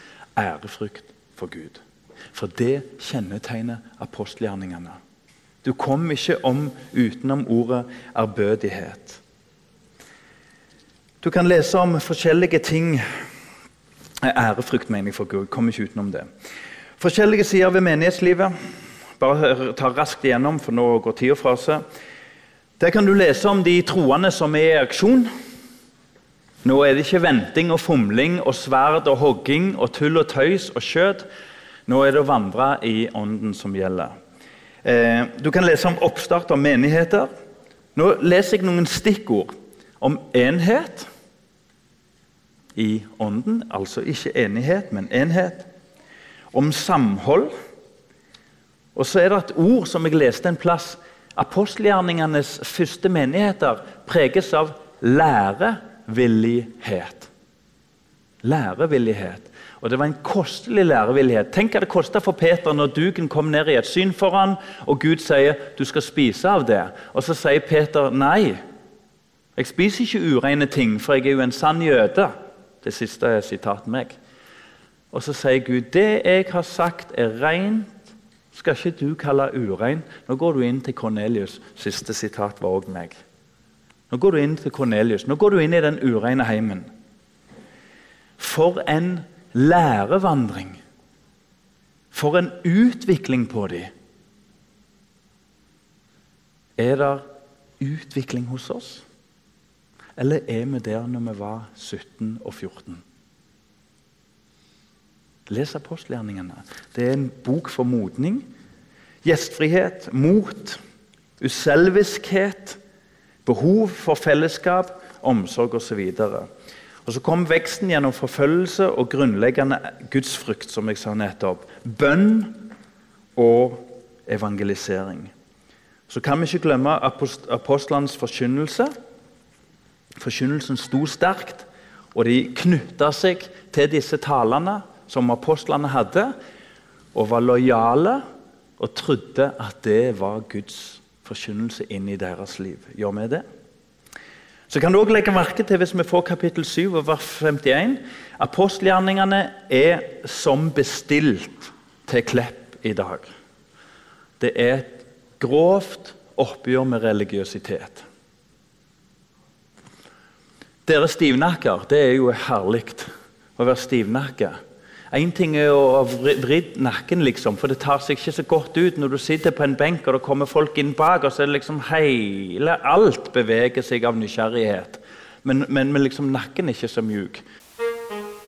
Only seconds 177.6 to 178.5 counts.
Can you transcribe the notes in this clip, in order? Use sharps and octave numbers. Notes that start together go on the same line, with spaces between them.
A#3
G#3